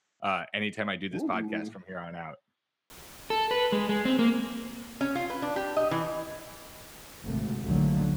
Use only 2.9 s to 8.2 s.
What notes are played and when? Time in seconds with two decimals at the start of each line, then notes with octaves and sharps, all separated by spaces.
3.30 A4
3.51 B4
3.72 G#3
3.89 G#3
4.05 C4
4.19 A#3
5.01 C#4
5.15 F4
5.30 B4
5.42 D4
5.56 G4
5.77 D#5
5.91 E3
7.23 G#1 D2 G#2 C3 A3
7.63 A#1 D#2 D3 F3 F#3 A3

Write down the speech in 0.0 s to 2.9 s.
Uh, anytime I do this podcast from here on out.